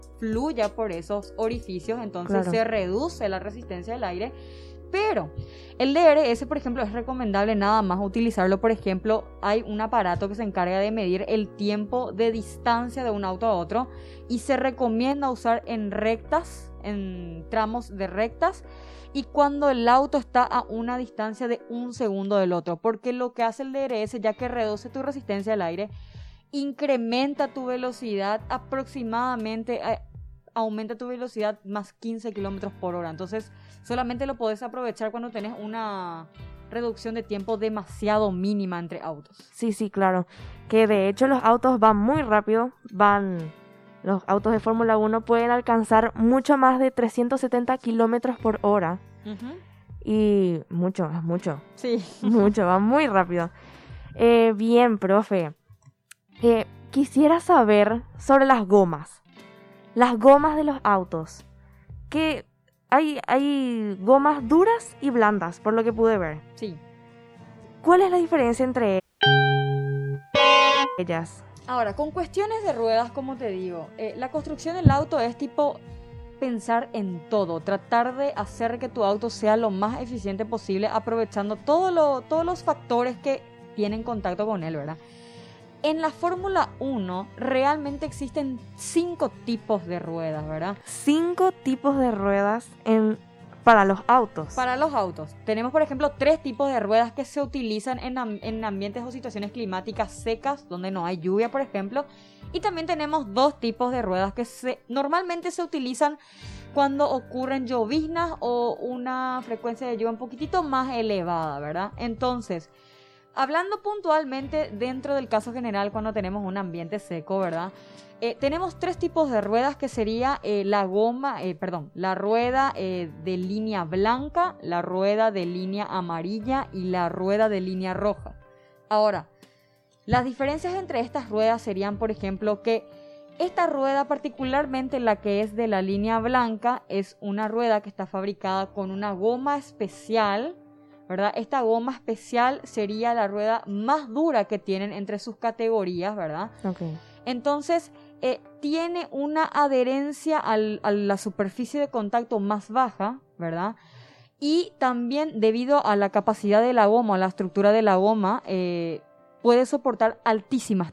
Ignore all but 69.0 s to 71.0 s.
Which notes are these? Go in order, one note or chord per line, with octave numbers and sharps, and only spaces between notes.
C#3 G#4 G5
C#4 B4 D5 G#5 C6